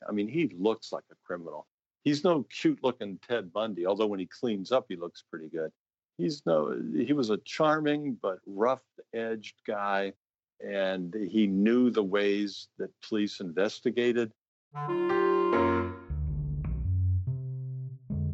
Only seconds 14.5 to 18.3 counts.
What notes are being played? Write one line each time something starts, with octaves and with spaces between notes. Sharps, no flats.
D3
F#3 D#4 F4
G4
F#2 A#3 C#4
D2
D1 G#1 D3
B1 D#3
F#2
C3
F2 D3 G#3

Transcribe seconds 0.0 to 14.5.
I mean, he looks like a criminal. He's no cute looking Ted Bundy, although when he cleans up, he looks pretty good. He's no, he was a charming but rough edged guy. And he knew the ways that police investigated,